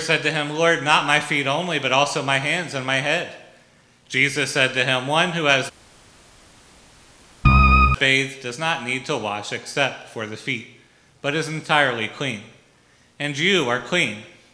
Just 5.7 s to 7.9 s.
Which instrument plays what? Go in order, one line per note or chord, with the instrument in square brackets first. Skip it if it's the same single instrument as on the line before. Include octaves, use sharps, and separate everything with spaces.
[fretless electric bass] C2 [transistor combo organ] D#6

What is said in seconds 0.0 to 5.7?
said to him, Lord, not my feet only, but also my hands and my head. Jesus said to him, One who has